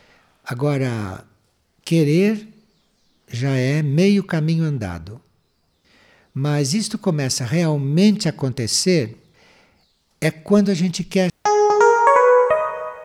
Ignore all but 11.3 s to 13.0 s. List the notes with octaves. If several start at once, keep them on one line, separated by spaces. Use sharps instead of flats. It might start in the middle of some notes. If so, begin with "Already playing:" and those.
G#4
G#4
A#4
C#5
B4
D#5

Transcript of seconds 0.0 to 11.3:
Agora, querer já é meio caminho andado. Mas isto começa realmente a acontecer é quando a gente quer